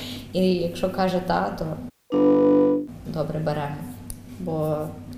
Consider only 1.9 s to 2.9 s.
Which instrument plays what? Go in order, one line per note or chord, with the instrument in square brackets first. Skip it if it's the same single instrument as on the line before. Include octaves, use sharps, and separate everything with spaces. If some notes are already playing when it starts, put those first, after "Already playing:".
[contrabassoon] G1 [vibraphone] D4 [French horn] B4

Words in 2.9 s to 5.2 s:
добре беремо. Бо